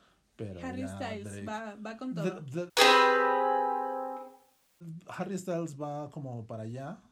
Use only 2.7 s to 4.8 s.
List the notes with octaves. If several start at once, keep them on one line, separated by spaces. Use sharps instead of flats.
C4 G4 G#4 B4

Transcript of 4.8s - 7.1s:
Harry Styles va como para allá.